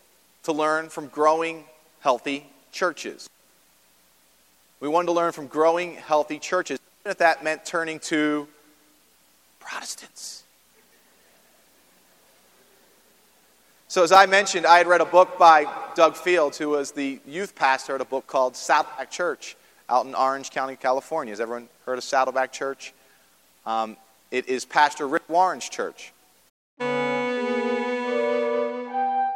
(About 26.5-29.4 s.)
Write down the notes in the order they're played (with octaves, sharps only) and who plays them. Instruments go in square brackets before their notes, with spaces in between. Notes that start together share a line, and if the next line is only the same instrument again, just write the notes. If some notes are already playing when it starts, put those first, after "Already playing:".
[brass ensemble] D3 C#4 [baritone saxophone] B3
[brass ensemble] A#3 G#4
A#4 D5
G5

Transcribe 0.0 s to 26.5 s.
to learn from growing healthy churches. We wanted to learn from growing healthy churches, even if that meant turning to Protestants. So, as I mentioned, I had read a book by Doug Fields, who was the youth pastor at a book called Saddleback Church out in Orange County, California. Has everyone heard of Saddleback Church? Um, it is Pastor Rick Warren's church.